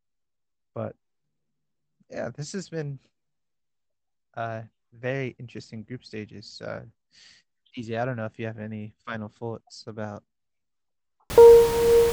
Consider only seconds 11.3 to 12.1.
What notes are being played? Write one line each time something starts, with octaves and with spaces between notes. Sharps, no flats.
A#4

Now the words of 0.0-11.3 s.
But yeah, this has been uh very interesting group stages. Uh, Easy, I don't know if you have any final thoughts about